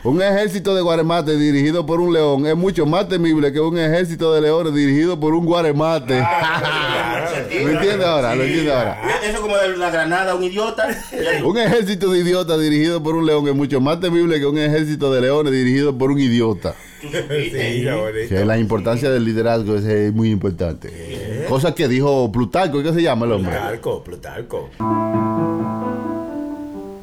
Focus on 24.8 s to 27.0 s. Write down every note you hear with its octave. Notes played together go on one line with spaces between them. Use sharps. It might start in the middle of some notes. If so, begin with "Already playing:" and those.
Already playing: A2
E4
A2
E3
A2
B3
E4
D4
D4
G3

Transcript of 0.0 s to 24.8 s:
Un ejército de guaremates dirigido por un león es mucho más temible que un ejército de leones dirigido por un guaremate. ¿Lo entiende ahora? ¿Lo entiende ahora? Eso como de la granada, un idiota. Un ejército de idiotas dirigido por un león es mucho más temible que un ejército de leones dirigido por un idiota. Sí, qué la importancia del liderazgo es eh, muy importante. Cosa que dijo Plutarco, ¿qué se llama el hombre? Plutarco, Plutarco.